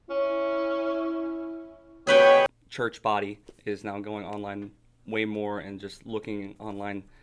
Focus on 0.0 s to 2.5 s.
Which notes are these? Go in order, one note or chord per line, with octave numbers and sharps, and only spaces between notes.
C#4 E4
B2 G4 G#4 B4 C#5 G5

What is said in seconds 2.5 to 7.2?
church body is now going online way more and just looking online